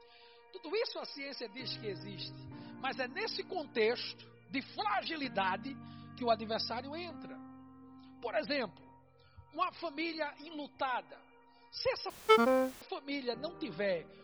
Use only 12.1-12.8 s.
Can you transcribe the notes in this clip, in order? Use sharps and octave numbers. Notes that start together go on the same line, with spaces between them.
A4
A#3
C4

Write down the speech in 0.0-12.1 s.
Tudo isso a ciência diz que existe, mas é nesse contexto de fragilidade que o adversário entra. Por exemplo, uma família enlutada. Se essa